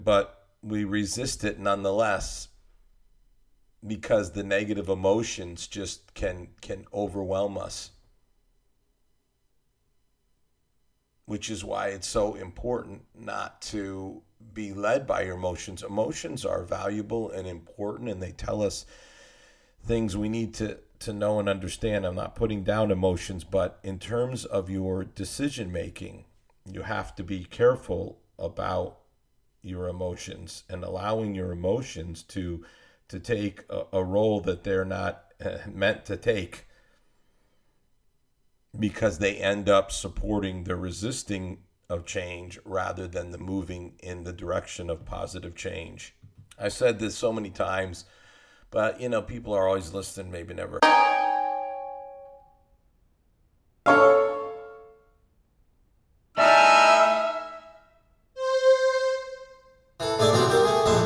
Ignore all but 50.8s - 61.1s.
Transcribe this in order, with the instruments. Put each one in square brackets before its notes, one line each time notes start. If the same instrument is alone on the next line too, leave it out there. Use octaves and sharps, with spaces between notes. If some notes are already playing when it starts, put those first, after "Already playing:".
[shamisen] D#4 [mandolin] C#5 G5 G#5
[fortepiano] A4 C#5 F5
[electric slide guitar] A3 D5 G#5 [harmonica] D#4 E4 F6 [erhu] E5
[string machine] C5
[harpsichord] E3 A4
G#2 A3 G#4 D5 E5 D6
B2 E3 C4 F#4 G4
C2 G4 A#4
A3 G#4
A#1 F2 A2 G#3 E5 A5